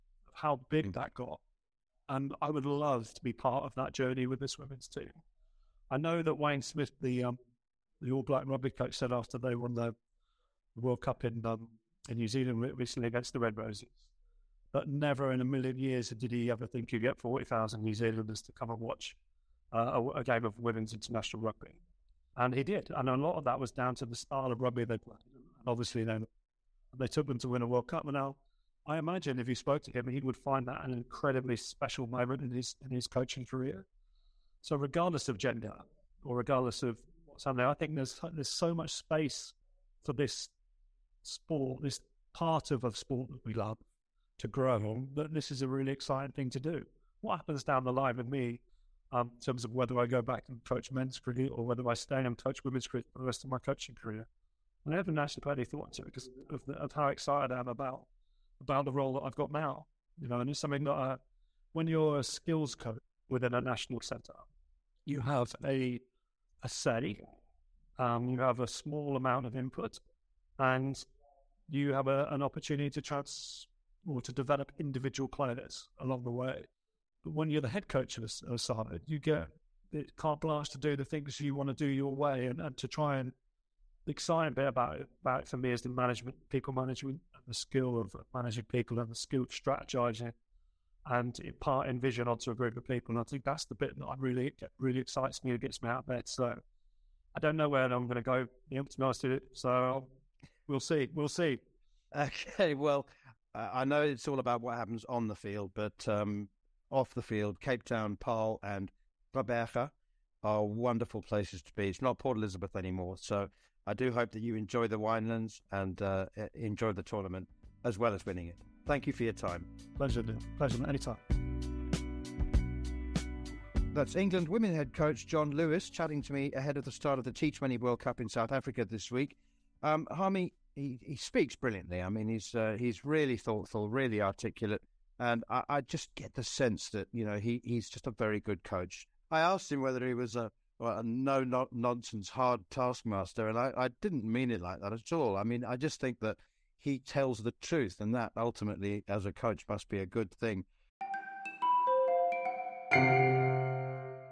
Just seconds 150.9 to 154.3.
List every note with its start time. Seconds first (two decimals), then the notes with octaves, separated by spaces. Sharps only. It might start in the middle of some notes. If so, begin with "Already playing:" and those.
151.01 G5
151.14 G6
151.45 E7
151.62 B5
151.87 C5
152.08 F5
152.32 D7
152.45 F#5
152.91 C3 F5 F#5 C7 D7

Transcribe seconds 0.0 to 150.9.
how big mm. that got, and I would love to be part of that journey with this women's team. I know that Wayne Smith, the um, the All Black rugby coach, said after they won the, the World Cup in um, in New Zealand recently against the Red Roses, that never in a million years did he ever think you'd get forty thousand New Zealanders to come and watch uh, a, game of women's international rugby. And he did. And a lot of that was down to the style of rugby they played. And obviously, they, they took them to win a World Cup. And now, I imagine if you spoke to him, he would find that an incredibly special moment in his in his coaching career. So, regardless of gender or regardless of what's happening, I think there's there's so much space for this sport, this part of a sport that we love, to grow. That this is a really exciting thing to do. What happens down the line with me um, in terms of whether I go back and coach men's cricket or whether I stay and coach women's cricket for the rest of my coaching career. I haven't actually put any thought into it because of, the, of, how excited I am about about the role that I've got now. You know, and it's something that uh, when you're a skills coach within a national centre, you have a a say, um, you have a small amount of input, and you have a, an opportunity to trans or to develop individual players along the way. But when you're the head coach of a, side, you get it carte blanche to do the things you want to do your way and, and to try and the exciting bit about it, about it for me is the management, people management, and the skill of managing people and the skill of strategizing and imparting vision onto a group of people. And I think that's the bit that I really really excites me and gets me out of bed. So I don't know where I'm going to go. You know, to be honest with you. So we'll see. We'll see. Okay. Well, I know it's all about what happens on the field, but um, off the field, Cape Town, Paarl, and Gqeberha are wonderful places to be. It's not Port Elizabeth anymore. So I do hope that you enjoy the Winelands and uh, enjoy the tournament as well as winning it. Thank you for your time. Pleasure, pleasure, anytime. That's England women head coach John Lewis chatting to me ahead of the start of the T20 World Cup in South Africa this week. Um, Harmy, he, he speaks brilliantly. I mean, he's uh, he's really thoughtful, really articulate, and I, I, just get the sense that you know he, he's just a very good coach. I asked him whether he was a, a no nonsense hard taskmaster, and I, I didn't mean it like that at all. I mean, I just think that he tells the truth, and that ultimately, as a coach, must be a good thing